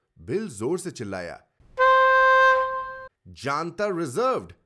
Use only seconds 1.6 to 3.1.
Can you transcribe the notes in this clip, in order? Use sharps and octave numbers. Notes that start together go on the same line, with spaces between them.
C5